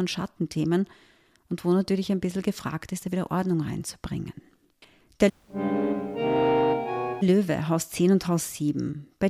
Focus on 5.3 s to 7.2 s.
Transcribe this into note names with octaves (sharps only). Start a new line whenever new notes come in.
G2 C#3 G3 G#3
C3 D#3 A#3 A#4 A#5
B2 F#4 G#5